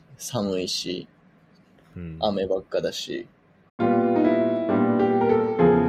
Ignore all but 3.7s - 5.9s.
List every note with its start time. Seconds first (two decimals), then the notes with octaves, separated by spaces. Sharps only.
3.79 A#2 G3 B3 F4
4.16 D#4
4.24 E4
4.69 A#2 G3 B3 D4
4.99 G4
5.21 A#4
5.29 A4
5.59 E2 C#3 F3 G#4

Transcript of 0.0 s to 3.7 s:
寒いし、うん。雨ばっかだし、